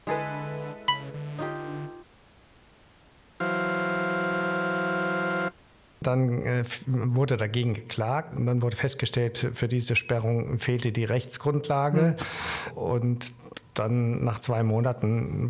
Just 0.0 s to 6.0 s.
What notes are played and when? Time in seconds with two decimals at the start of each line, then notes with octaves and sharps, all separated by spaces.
0.07 D3 G#3 E4 G#4 A4 B4
0.88 C#3 B5
1.14 D3
1.38 D#4 F4 G4
3.40 E3 F#3 C5 F5